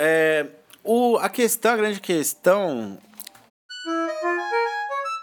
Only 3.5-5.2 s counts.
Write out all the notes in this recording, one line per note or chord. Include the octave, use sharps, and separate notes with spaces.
F#6
E4
D#5
F4
G#5
A#4
G#5
C#5
E6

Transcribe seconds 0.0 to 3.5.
É, o, a questão, a grande questão